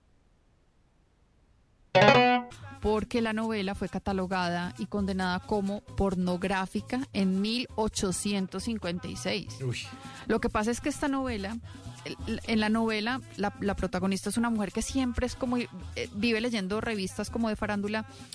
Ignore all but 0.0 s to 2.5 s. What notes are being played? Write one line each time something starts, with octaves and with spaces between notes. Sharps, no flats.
F#3
G#3
C#4
B3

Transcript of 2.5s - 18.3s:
porque la novela fue catalogada y condenada como pornográfica en 1856. Lo que pasa es que esta novela, el- en la novela, la, protagonista es una mujer que siempre es como, eh, vive leyendo revistas como de farándula